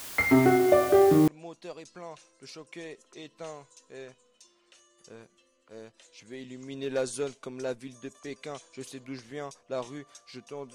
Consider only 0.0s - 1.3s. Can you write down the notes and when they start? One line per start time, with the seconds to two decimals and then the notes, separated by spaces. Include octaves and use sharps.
0.18 C7
0.31 C3
0.46 F#4
0.72 D5
0.92 G4
1.11 D#3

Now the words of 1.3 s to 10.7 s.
Le moteur est plein. Le choquet est éteint. Eh, eh, eh, je vais illuminer la zone comme la ville de Pékin. Je sais d'où je viens, la rue. Je t'en